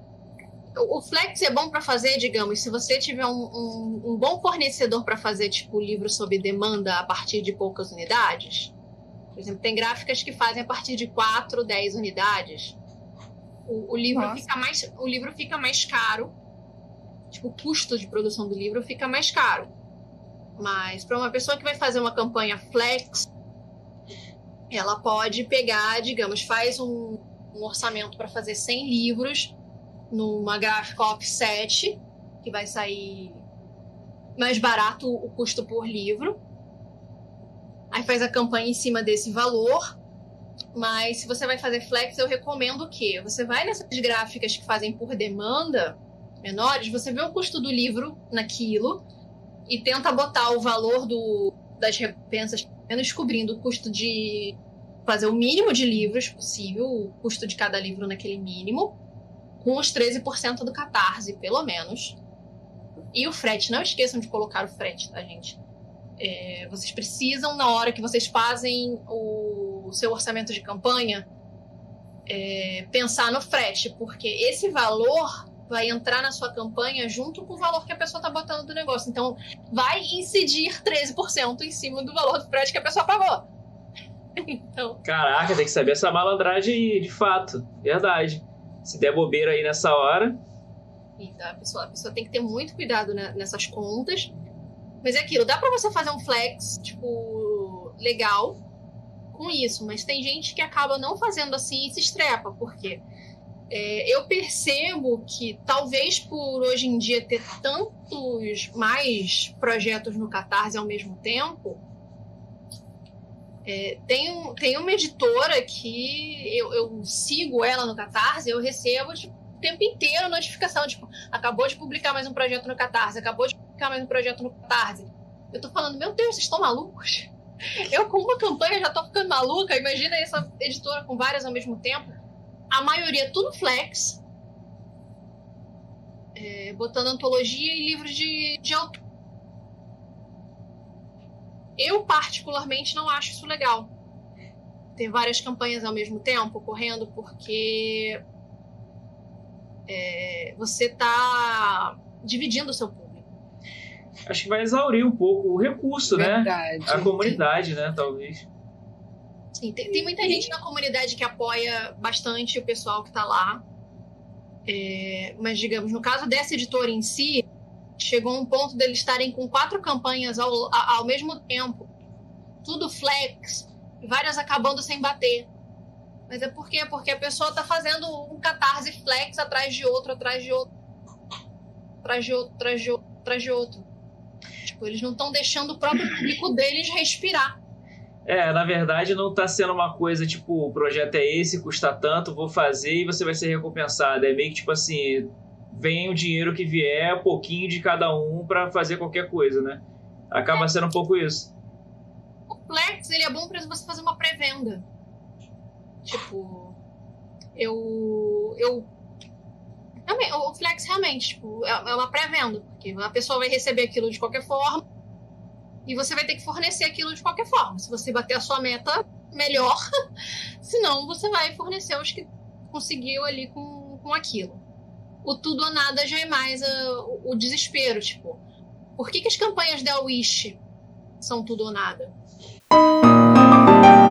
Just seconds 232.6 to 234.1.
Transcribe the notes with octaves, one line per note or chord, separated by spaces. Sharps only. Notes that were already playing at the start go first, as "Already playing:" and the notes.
D#4 B5
A#2 D#6
C4 D#6
D6
G3 A5
G5